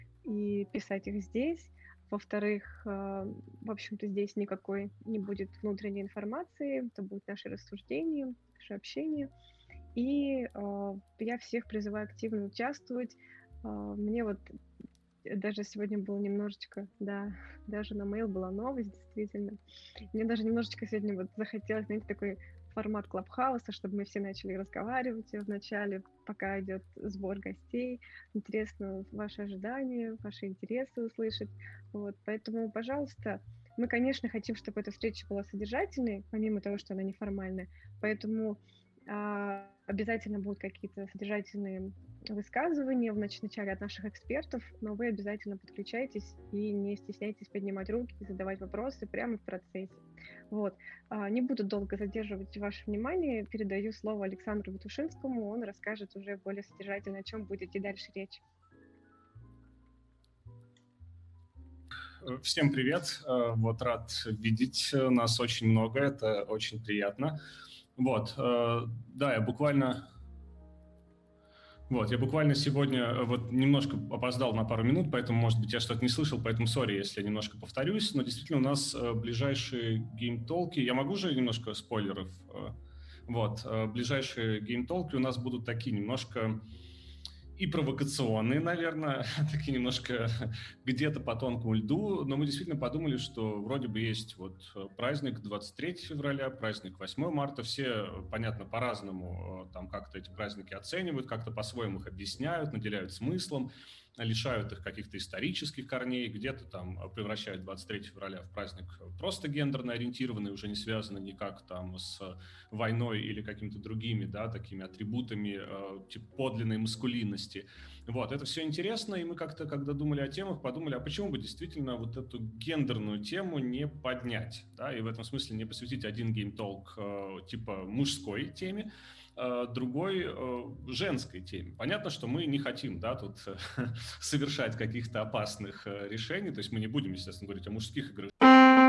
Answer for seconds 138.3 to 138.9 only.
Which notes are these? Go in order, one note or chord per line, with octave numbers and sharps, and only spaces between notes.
C4